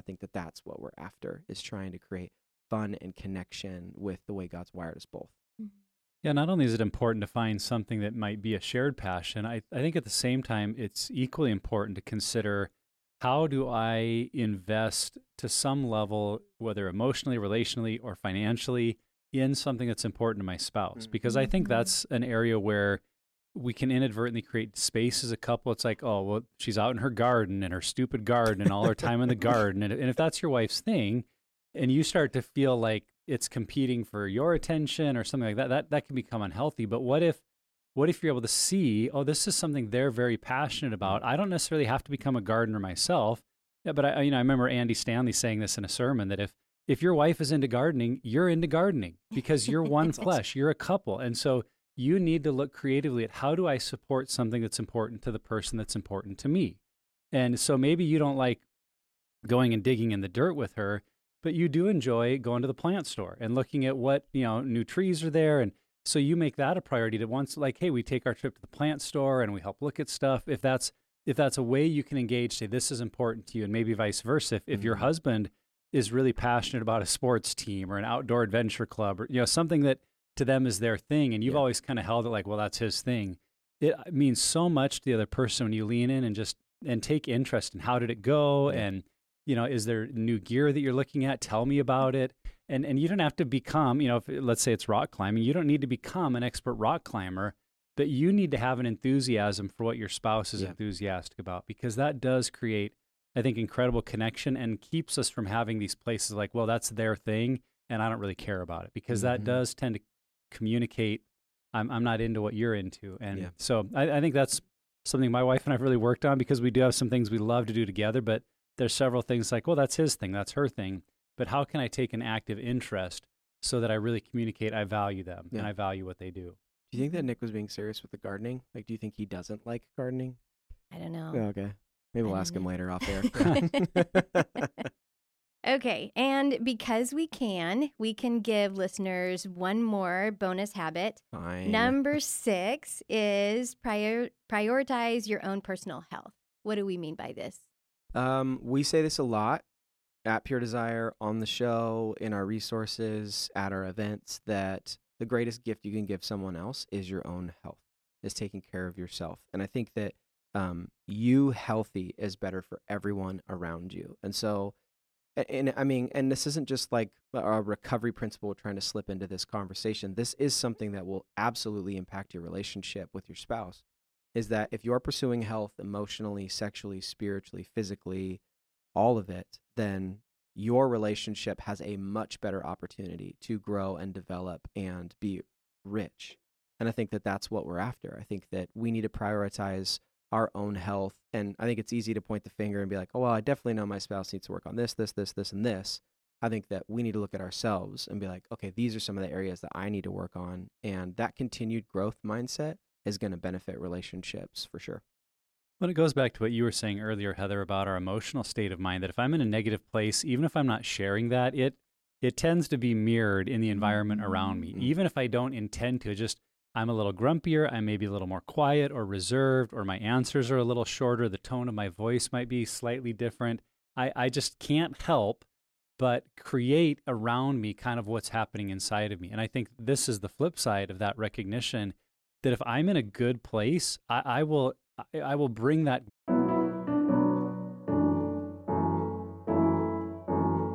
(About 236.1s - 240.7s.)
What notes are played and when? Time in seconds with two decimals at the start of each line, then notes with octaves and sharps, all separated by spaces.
236.28 B2 F#3 B3 E4
236.49 E4
236.87 D4
237.07 B2 F#3 B3 D4
237.88 F#2 E3 A3 D4
238.68 F#2 E3 A3
239.47 F#2 E3 A3 E4
240.28 F#2 E3 A3